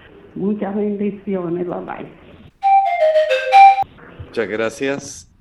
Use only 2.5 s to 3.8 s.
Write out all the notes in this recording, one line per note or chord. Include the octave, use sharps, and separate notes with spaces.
G5
F5
D#5
D#5
C5
G5